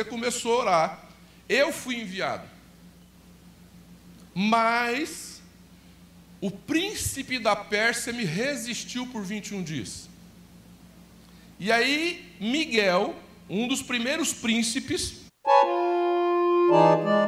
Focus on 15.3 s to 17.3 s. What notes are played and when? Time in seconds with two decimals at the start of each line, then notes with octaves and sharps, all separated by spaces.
15.47 B4 C#5 G#5 A5
15.62 F4
16.70 E3 D#4 G#4 D5 A5
17.04 G#3 D5